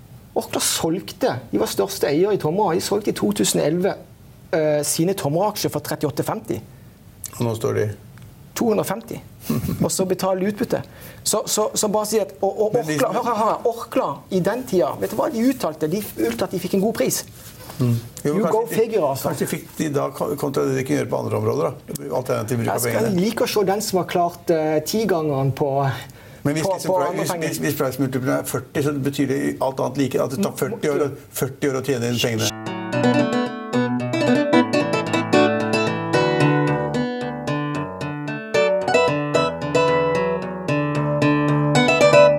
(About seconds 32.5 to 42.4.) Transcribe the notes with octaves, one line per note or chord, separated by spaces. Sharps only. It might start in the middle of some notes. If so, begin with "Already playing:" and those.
Already playing: A2
F#3
B2 D4
B3
D4
A3
B3
A3
B2 B3
B2
E4
D4
A3 B3
D4
A2 B3 E4
D4 F#4
E3
E4 A4
A2
B3 E4
A3 D4 F#4
A2
E4 A4
E3
D2 F#4 B4
D3
D2
B3
D2
D3
F#2
D3
A3
F#3 A4 D5
F#2
F#5
B4 E5
D3
E2 B4 E5
D3
B4 E5
E2
F#3
E2
D3
D2
D3
D2
B3 F#5
E5
D2 D5
B4 E5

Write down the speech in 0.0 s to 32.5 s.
Orkla solgte, De var største eier i Tomra. De solgte i 2011 uh, sine Tomra-aksjer for 38,50. Og nå står de 250. Og så betale utbytte. Så, så, så bare si at og, og Orkla, hør, hør, hør, Orkla i den tida Vet du hva de uttalte? De uttalte at de fikk en god pris. Jo, You go figure, altså. Kanskje fikk de da kontra det de kunne gjøre på andre områder. da. Alternativ bruk av pengene. Jeg liker å se den som har klart uh, tigangeren på, Men hvis, på, liksom, på hvis, hvis, hvis price multiple er 40, så betyr det alt annet like. At det tar 40 år, å- 40 år å tjene inn pengene.